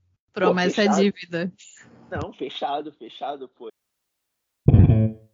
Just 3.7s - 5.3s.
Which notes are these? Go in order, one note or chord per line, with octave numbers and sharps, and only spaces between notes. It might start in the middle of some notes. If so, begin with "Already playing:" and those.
B2
G2
F2
B2
A2